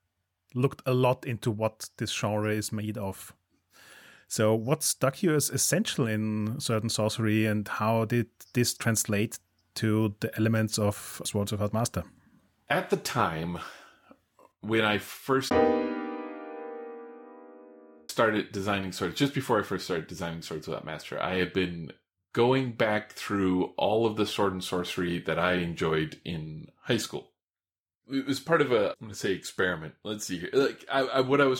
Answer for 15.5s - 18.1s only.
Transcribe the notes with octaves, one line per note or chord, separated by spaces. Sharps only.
A#3 B3 D4 D#4 G4 B4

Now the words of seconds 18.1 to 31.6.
started designing swords, just before I first started designing Swords Without Master, I had been going back through all of the sword and sorcery that I enjoyed in high school. It was part of a, I'm going to say experiment. Let's see here. Like, I, I, what I was